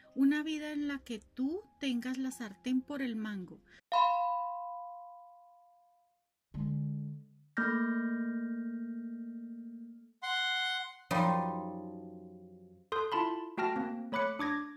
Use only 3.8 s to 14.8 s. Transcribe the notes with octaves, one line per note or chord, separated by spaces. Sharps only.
F5 B5 C6
D3 G#3
A3 A#3 F6 G6 A#6
F#5 C6
F#2 F3 G3 D#4 C6
A4 C6 D#6 F#6 G6
E4 F4 A5 B5 C6
A3 F#4 G5 A5 F6 A#6
A#3 C4
A3 C#5 B5 D6 F#6 C#7
D4 D6 G#6 A#6